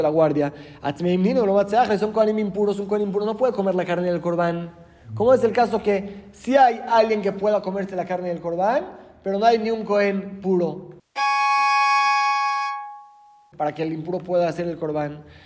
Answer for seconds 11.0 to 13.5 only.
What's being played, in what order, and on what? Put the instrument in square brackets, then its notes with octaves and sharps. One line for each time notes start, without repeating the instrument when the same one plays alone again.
[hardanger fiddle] G#5 C#6